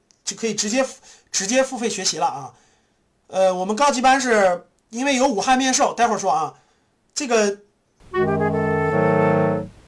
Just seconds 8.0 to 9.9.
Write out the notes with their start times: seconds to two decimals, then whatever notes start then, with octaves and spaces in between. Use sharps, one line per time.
8.13 F#2 D#3 G#3 F#4
8.26 G4
8.38 G#4
8.51 A4
8.89 G#2 D#3 F#3 A3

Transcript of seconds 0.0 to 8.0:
就可以直接直接付费学习了啊。呃，我们高级班是因为有武汉面授，待会儿说啊，这个